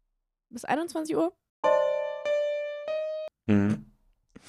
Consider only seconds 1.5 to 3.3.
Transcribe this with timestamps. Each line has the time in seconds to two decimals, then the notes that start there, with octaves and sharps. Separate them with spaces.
1.64 C5 D5 D#5 A5 C6
2.25 D5
2.88 D#5